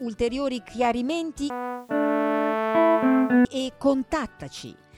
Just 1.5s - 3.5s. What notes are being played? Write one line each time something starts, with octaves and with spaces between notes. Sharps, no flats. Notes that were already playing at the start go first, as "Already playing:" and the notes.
Already playing: B3
A3 D4
E4
C4
B3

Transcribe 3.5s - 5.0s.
e contattaci.